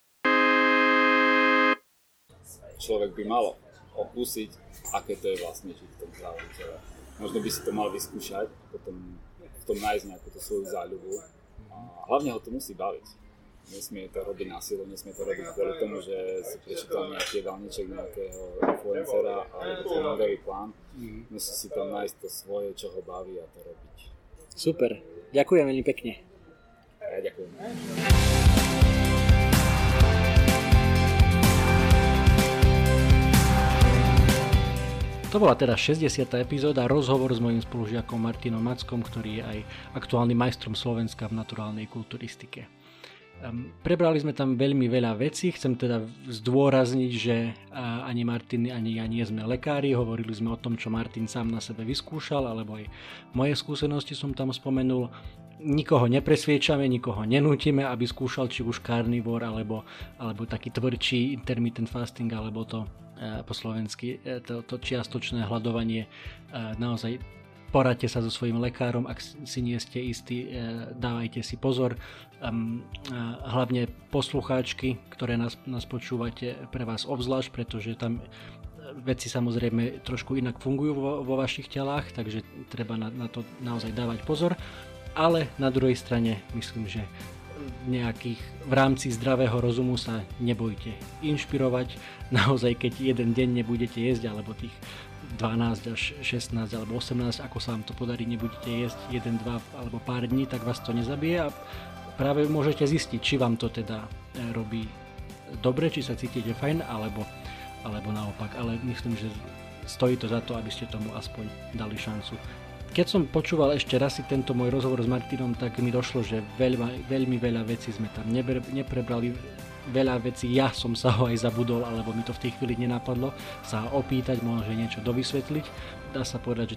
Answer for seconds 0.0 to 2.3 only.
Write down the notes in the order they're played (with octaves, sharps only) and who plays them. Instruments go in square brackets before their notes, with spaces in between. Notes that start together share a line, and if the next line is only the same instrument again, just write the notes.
[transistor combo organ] C4 D#4 G#4 C5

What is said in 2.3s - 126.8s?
človek by mal okúsiť, aké to je vlastne žiť v tom zdravom tele. Možno by si to mal vyskúšať potom tom nájsť nejakú tú svoju záľubu. A hlavne ho to musí baviť. Nesmie to robiť na silu, nesmie to robiť kvôli tomu, že si prečítal nejaký jedálniček nejakého influencera alebo tréningový plán. Mm. Musí si tam nájsť to svoje, čo ho baví a to robiť. Super, ďakujem veľmi pekne. Ja ďakujem. To bola teda 60. epizóda, rozhovor s mojím spolužiakom Martinom Mackom, ktorý je aj aktuálnym majstrom Slovenska v naturálnej kulturistike. Prebrali sme tam veľmi veľa vecí, chcem teda zdôrazniť, že uh, ani Martin, ani ja nie sme lekári, hovorili sme o tom, čo Martin sám na sebe vyskúšal, alebo aj moje skúsenosti som tam spomenul nikoho nepresviečame, nikoho nenútime, aby skúšal či už carnivore, alebo, alebo taký tvrdší intermittent fasting, alebo to e, po slovensky, e, to, to čiastočné hľadovanie. E, naozaj poradte sa so svojím lekárom, ak si nie ste istí, dávajte si pozor. Hlavne poslucháčky, ktoré nás, nás počúvate, pre vás obzvlášť, pretože tam veci samozrejme trošku inak fungujú vo, vo vašich telách, takže treba na, na to naozaj dávať pozor ale na druhej strane myslím, že nejakých v rámci zdravého rozumu sa nebojte inšpirovať. Naozaj, keď jeden deň nebudete jesť, alebo tých 12 až 16 alebo 18, ako sa vám to podarí, nebudete jesť 1, 2 alebo pár dní, tak vás to nezabije a práve môžete zistiť, či vám to teda e, robí dobre, či sa cítite fajn, alebo, alebo naopak. Ale myslím, že stojí to za to, aby ste tomu aspoň dali šancu. Keď som počúval ešte raz si tento môj rozhovor s Martinom, tak mi došlo, že veľmi, veľmi veľa vecí sme tam neprebrali, veľa vecí ja som sa ho aj zabudol, alebo mi to v tej chvíli nenapadlo, sa opýtať, možno niečo dovysvetliť. Dá sa povedať,